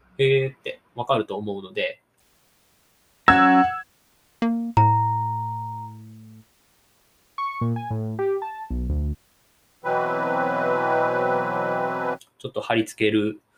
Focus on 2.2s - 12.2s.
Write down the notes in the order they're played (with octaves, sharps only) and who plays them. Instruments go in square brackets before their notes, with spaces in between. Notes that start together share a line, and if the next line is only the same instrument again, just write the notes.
[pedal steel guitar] F#3 C#4 A#5 [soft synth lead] F#5 [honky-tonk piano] E6 G#6
[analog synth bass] A#3
[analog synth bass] A2 [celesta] A#5
[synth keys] C#6
A#2
G#5
A2
G4
A5
B1
D2
[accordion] B2 E3 F#3 C4 B4